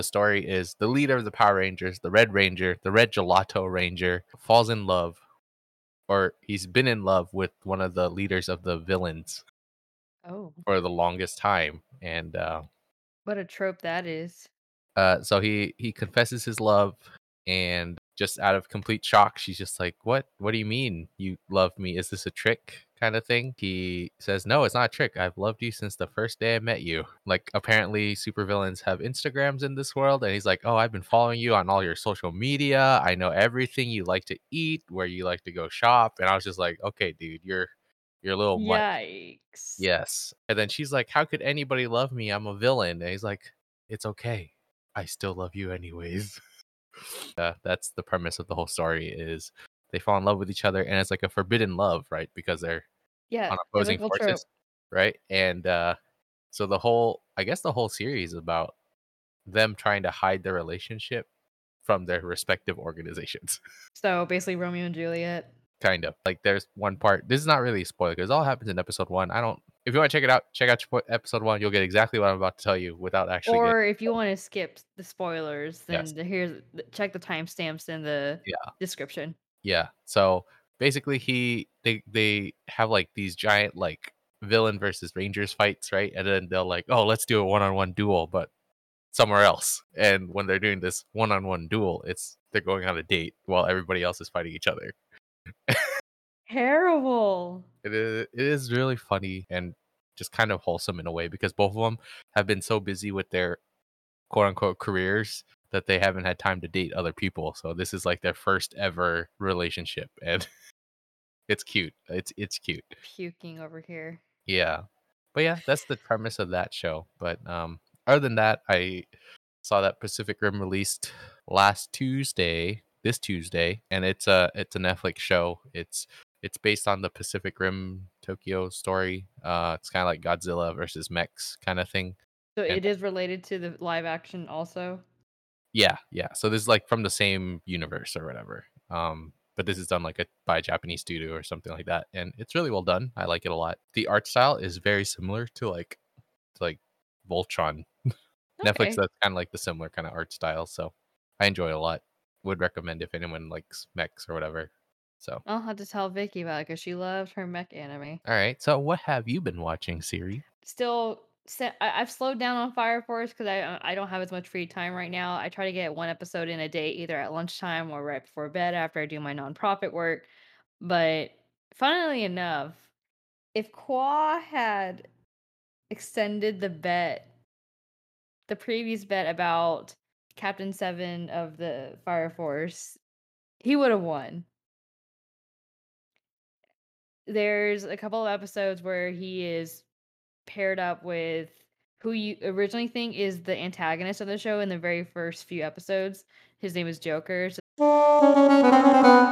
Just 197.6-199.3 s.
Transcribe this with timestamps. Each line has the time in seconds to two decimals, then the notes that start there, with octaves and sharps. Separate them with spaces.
197.80 D4
198.21 C#4
198.35 C#4
198.49 C#4
198.63 B3
198.72 C4
198.83 C#4
198.93 C4
199.03 B3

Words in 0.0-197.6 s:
story is the leader of the Power Rangers, the Red Ranger, the Red Gelato Ranger, falls in love, or he's been in love with one of the leaders of the villains Oh, for the longest time. And uh, what a trope that is. Uh, so he he confesses his love, and just out of complete shock, she's just like, "What? What do you mean you love me? Is this a trick?" Kind of thing. He says, "No, it's not a trick. I've loved you since the first day I met you." Like apparently, supervillains have Instagrams in this world, and he's like, "Oh, I've been following you on all your social media. I know everything you like to eat, where you like to go shop." And I was just like, "Okay, dude, you're you're a little much." Yikes. Yes. And then she's like, How could anybody love me? I'm a villain. And he's like, It's okay. I still love you anyways. uh, that's the premise of the whole story is they fall in love with each other and it's like a forbidden love, right? Because they're Yeah. on opposing typical forces. Right. And uh so the whole I guess the whole series is about them trying to hide their relationship from their respective organizations. So basically, Romeo and Juliet. Kind of. Like there's one part this is not really a spoiler because it all happens in episode one. I don't if you want to check it out check out episode one you'll get exactly what i'm about to tell you without actually getting- Or if you want to skip the spoilers, then Yes. the- here's check the timestamps in the Yeah. description. yeah. So basically he they they have like these giant like villain versus rangers fights right? And then they'll like oh let's do a one-on-one duel but somewhere else. And when they're doing this one-on-one duel it's they're going on a date while everybody else is fighting each other Terrible. it is, it is really funny and just kind of wholesome in a way because both of them have been so busy with their quote unquote careers that they haven't had time to date other people. So this is like their first ever relationship and it's cute. It's it's cute. Puking over here. Yeah. But yeah, that's the premise of that show. But um other than that, I saw that Pacific Rim released last Tuesday, this Tuesday, and it's a it's a Netflix show. It's it's based on the Pacific Rim Tokyo story. Uh it's kind of like Godzilla versus mechs kind of thing. So And- it is related to the live action also. Yeah, yeah. So this is like from the same universe or whatever. Um, but this is done like a by a Japanese studio or something like that, and it's really well done. I like it a lot. The art style is very similar to like to like Voltron. Netflix that's kind of like the similar kind of art style, so I enjoy it a lot. Would recommend if anyone likes mechs or whatever. So, I'll have to tell Vicky about it because she loved her mech anime. all right. So, what have you been watching, Siri? Still, I- I've slowed down on Fire Force because I I don't have as much free time right now. I try to get one episode in a day, either at lunchtime or right before bed after I do my nonprofit work. But funnily enough, if Qua had extended the bet, the previous bet about Captain Seven of the Fire Force, he would have won. There's a couple of episodes where he is paired up with who you originally think is the antagonist of the show in the very first few episodes. His name is Joker. So